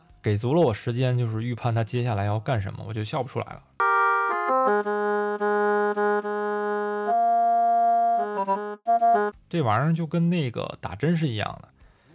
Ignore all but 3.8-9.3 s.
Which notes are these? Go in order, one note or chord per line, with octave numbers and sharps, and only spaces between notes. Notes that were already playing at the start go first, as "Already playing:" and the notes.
Already playing: G4 A#4
F4 G#4
C4
G#3
G#3
G#3
G#3
G#3
A#3
G#3
G3
G3
G#3
A#3
A#3
G#3